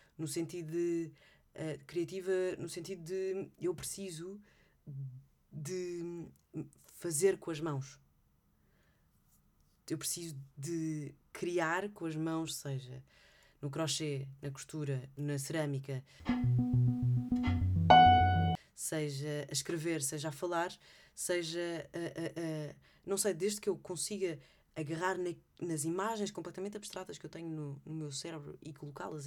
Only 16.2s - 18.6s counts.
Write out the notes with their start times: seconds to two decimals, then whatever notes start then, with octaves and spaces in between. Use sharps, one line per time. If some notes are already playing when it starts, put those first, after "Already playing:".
16.29 B3
16.43 B2
16.58 B3
16.73 B2
16.88 B3
17.02 B2
17.17 B3
17.32 B3
17.47 F#2
17.61 F#2
17.76 E3
17.90 B3 F#5
18.06 F#2
18.20 F#2
18.35 E3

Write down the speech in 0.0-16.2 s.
no sentido de. Uh, criativa no sentido de eu preciso de fazer com as mãos. Eu preciso de criar com as mãos, seja no crochê, na costura, na cerâmica,